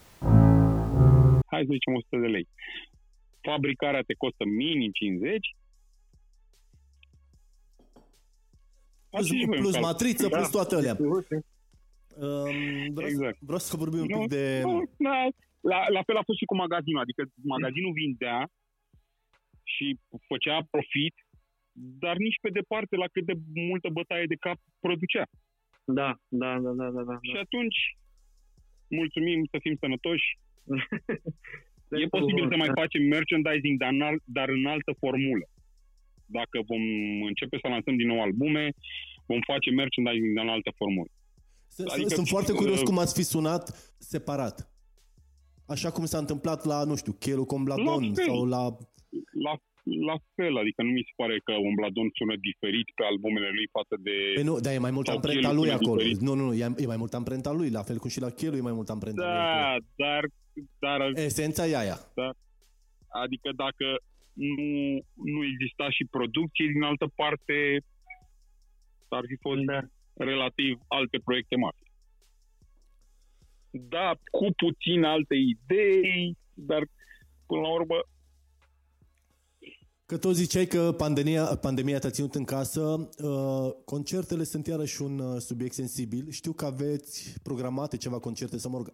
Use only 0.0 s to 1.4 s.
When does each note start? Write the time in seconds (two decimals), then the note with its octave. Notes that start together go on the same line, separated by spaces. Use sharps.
0.23 A1 A2
0.93 D2 C3